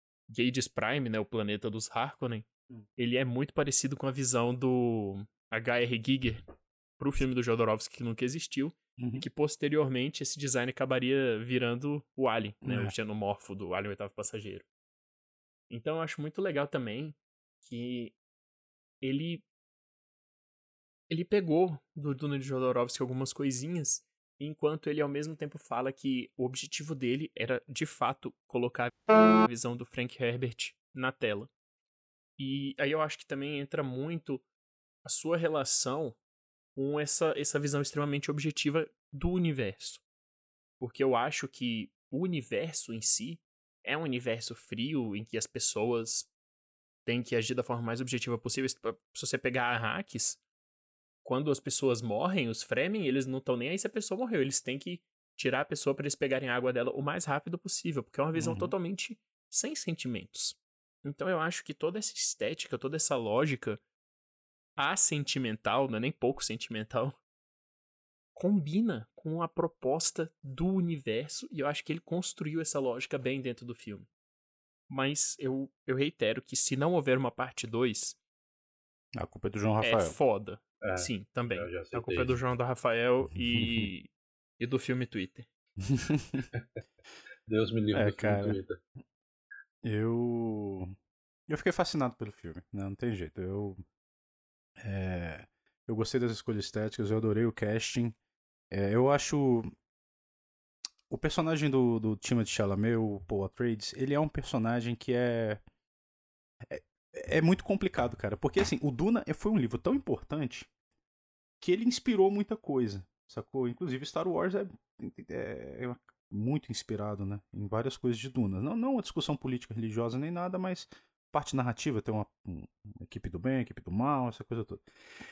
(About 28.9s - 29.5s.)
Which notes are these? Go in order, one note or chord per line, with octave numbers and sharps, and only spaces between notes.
A2 F3 A3